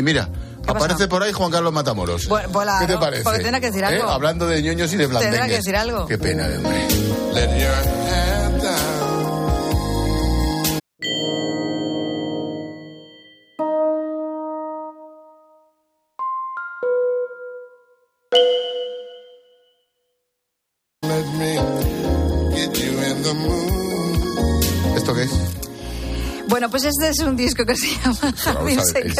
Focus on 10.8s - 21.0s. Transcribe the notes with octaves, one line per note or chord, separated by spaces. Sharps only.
A#1 G#2 D#3 B6 G7
D#4
C6
F6
B4
B4 F5 F#7 G7